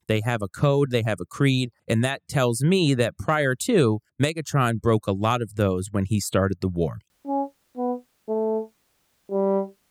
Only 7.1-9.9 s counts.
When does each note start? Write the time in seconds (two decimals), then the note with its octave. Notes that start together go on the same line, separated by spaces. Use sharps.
7.27 C#4
7.78 B3
8.29 A3
9.32 G3